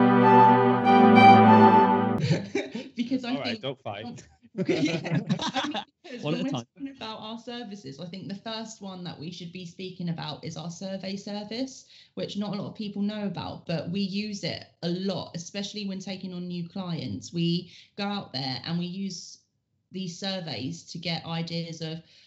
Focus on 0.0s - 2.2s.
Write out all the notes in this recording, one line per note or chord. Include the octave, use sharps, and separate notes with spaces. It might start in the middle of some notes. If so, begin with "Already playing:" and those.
Already playing: B2 G3 B3
A5
A2 G3 B3 G5
G5
A5